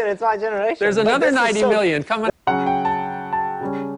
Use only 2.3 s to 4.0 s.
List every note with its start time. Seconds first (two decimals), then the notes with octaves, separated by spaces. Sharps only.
2.47 C#3 F#3 C#4 F#5
2.66 G5
2.85 A5
3.33 A5
3.61 C#3 G3 C#4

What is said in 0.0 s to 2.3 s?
It's my generation. There's another this is 90 so- million coming